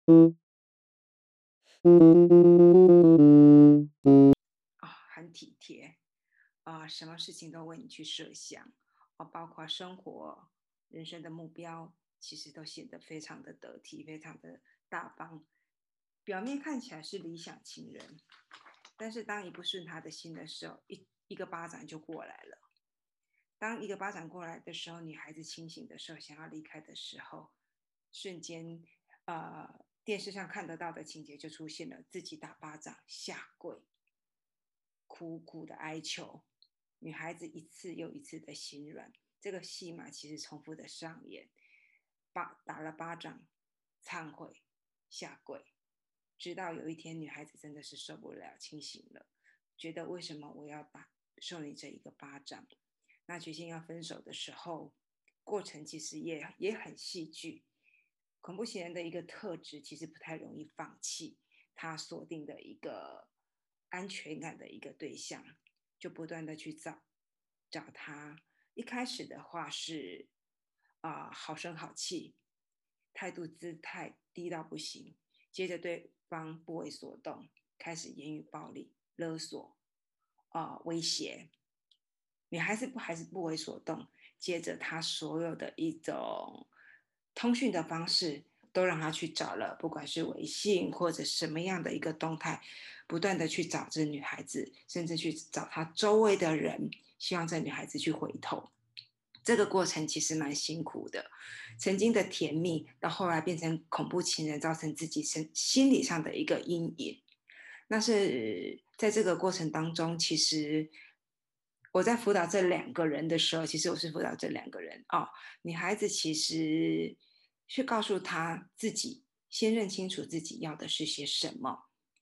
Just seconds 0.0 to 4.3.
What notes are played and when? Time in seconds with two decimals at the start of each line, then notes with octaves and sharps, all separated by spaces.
0.08 E3
1.85 F3
2.00 E3
2.14 F3
2.30 F3
2.43 F3
2.58 F3
2.73 F#3
2.88 F3
3.03 E3
3.18 D3
4.06 C#3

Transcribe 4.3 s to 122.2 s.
啊，很体贴。啊，什么事情都为你去设想，啊，包括生活、人生的目标，其实都显得非常的得体，非常的大方。表面看起来是理想情人，但是当一不顺他的心的时候，一一个巴掌就过来了。当一个巴掌过来的时候，女孩子清醒的时候，想要离开的时候，瞬间，呃，电视上看得到的情节就出现了：自己打巴掌、下跪、苦苦的哀求。女孩子一次又一次的心软，这个戏码其实重复的上演，巴打了巴掌，忏悔，下跪，直到有一天女孩子真的是受不了，清醒了，觉得为什么我要打受你这一个巴掌？那决心要分手的时候，过程其实也也很戏剧。恐怖情人的一个特质，其实不太容易放弃他锁定的一个安全感的一个对象。就不断的去找找他，一开始的话是啊好声好气，态度姿态低到不行，接着对方不为所动，开始言语暴力、勒索啊、威胁，你还是不还是不为所动，接着他所有的一种通讯的方式。都让他去找了，不管是微信或者什么样的一个动态，不断的去找这女孩子，甚至去找她周围的人，希望这女孩子去回头。这个过程其实蛮辛苦的，曾经的甜蜜，到后来变成恐怖情人，造成自己身心理上的一个阴影。那是在这个过程当中，其实我在辅导这两个人的时候，其实我是辅导这两个人哦，女孩子其实。去告诉他自己，先认清楚自己要的是些什么。